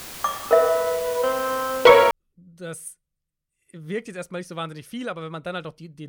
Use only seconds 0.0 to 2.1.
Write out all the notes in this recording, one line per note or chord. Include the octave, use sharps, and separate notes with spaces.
D6
A#4 B4 E5
C4
A#3 A#4 B4 C#5 E5 C#6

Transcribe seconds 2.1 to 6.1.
Das wirkt jetzt erstmal nicht so wahnsinnig viel, aber wenn man dann halt auch die, die,